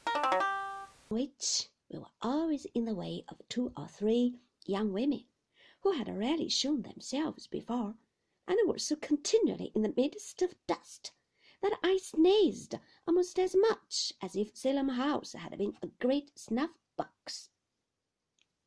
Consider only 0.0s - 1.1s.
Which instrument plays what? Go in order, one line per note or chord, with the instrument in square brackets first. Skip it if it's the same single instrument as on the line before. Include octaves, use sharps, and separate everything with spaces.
[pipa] A#4
D4
C4
F#3
G4